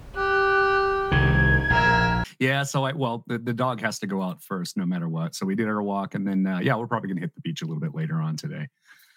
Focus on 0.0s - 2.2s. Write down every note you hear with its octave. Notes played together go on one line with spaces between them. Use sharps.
G4 F#6
C2 D#3 G#6
A#1 A#4 E5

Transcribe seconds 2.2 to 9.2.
yeah, so I well, the, the dog has to go out first, no matter what. So we did our walk, and then uh, yeah, we're probably gonna hit the beach a little bit later on today.